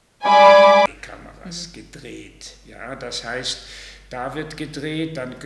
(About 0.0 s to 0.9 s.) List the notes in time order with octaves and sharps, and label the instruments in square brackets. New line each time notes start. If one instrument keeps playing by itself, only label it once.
[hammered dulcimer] G3 G#3 E5 [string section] G#5 B5 D6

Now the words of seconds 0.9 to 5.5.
Kameras mhm. gedreht. Ja, das heißt, da wird gedreht, dann